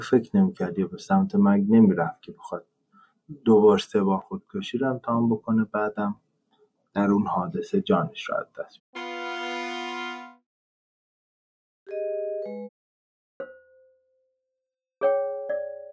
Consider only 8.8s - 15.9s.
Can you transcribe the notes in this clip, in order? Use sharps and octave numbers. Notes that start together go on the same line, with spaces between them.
B3 F4
G4 G#4 D#5
G#3 B4
C5
G#4 C#5 G5
D5